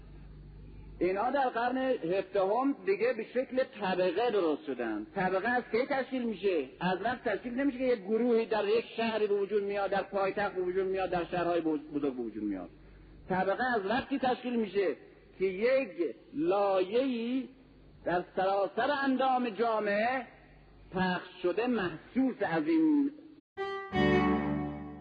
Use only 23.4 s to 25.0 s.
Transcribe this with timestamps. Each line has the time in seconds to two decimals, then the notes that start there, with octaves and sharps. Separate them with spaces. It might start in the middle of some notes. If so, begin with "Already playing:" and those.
23.57 G4
23.93 D2 D3 G3 F#4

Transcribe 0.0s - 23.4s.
اینا در قرن هفدهم دیگه به شکل طبقه درست شدن. طبقه از کی تشکیل میشه؟ از وقت تشکیل نمیشه که یک گروهی در یک شهری به وجود میاد در پایتخت به وجود میاد در شهرهای بزرگ به وجود میاد. طبقه از وقتی تشکیل میشه که یک لایه‌ای در سراسر اندام جامعه پخش شده محسوس از این